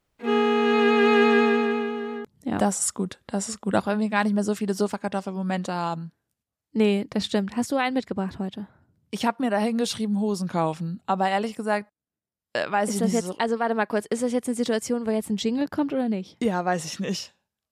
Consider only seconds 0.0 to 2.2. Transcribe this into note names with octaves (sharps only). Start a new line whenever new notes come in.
A#3 G#4